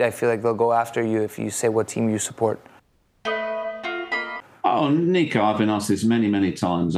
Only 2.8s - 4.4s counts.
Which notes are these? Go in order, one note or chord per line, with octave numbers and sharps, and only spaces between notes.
A3 B4 D#5
F4 F#4
A#3 D#5 B5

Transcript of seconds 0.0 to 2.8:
I feel like they'll go after you if you say what team you support.